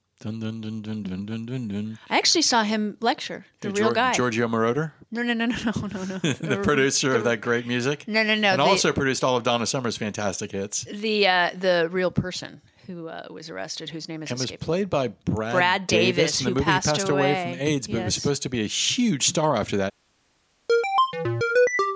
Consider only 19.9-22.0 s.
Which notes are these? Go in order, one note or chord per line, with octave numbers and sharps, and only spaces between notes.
A#4
G5
C6
E3
A#2
A#4
B4
B6
G4